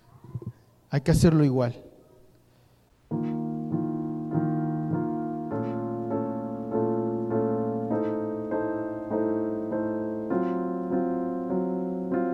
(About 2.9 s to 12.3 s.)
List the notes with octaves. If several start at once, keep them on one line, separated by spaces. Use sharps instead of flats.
D#3 A#3 F4
D#3 A#3 F4
D#3 A#3 F4
D#3 A#3 F4
A#2 A3 C#4 F4 A4
A#2 A3 C#4 F4 A4
A#2 A3 C#4 F4 A4
A#2 A3 C#4 F4 A4
A2 A3 D#4 A4 C5
A2 A3 D#4 A4 C5
A2 A3 D#4 A4 C5
A2 A3 D#4 A4 C5
F#3 C4 F4
F#3 C4 F4
F#3 C4 F4
F#3 C4 F4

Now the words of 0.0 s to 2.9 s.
Hay que hacerlo igual.